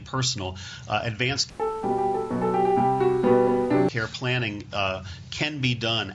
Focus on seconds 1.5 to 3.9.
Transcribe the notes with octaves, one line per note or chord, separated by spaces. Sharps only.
A4
B2 G3 G4
G4
A4
B2 F#3
A4
G4
G4
C3 G3 G4
F#4
B2 G3 B3
B3
C3 F#3 D4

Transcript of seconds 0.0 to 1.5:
personal. advanced